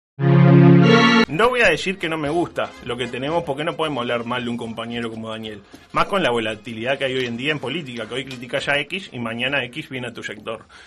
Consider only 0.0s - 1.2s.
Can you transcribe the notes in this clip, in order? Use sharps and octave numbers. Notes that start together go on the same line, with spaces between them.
C#3 F3
A#3 A4 A#4 C#6 F6 B6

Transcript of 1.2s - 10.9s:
No voy a decir que no me gusta lo que tenemos porque no podemos hablar mal de un compañero como Daniel. Más con la volatilidad que hay hoy en día en política, que hoy criticas a X y mañana X viene a tu sector.